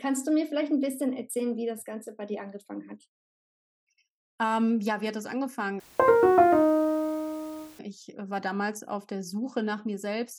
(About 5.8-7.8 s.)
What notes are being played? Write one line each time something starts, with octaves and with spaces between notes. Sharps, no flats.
C5
A#4
F#4
F4
D#4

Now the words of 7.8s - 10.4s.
Ich äh, war damals auf der Suche nach mir selbst.